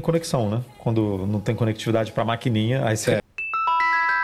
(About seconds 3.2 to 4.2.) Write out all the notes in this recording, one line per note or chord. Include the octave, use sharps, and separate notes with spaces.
E7
E6
B5
B6
G#6
G6